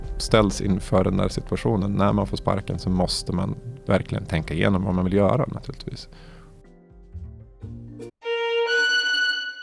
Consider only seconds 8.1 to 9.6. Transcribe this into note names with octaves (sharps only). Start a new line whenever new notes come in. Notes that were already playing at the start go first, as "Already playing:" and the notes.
A#4
F#6